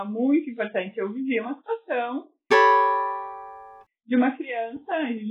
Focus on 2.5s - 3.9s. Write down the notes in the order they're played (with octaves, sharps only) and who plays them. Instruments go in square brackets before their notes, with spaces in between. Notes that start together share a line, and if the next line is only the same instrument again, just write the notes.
[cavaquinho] G4 A4 C#5 B5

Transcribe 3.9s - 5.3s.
de uma criança,